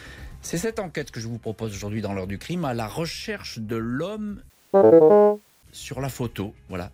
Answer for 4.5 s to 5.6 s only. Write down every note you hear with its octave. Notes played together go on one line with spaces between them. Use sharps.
G3
A2
E3
D#3
G#3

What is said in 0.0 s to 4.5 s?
C'est cette enquête que je vous propose aujourd'hui dans l'heure du crime, à la recherche de l'homme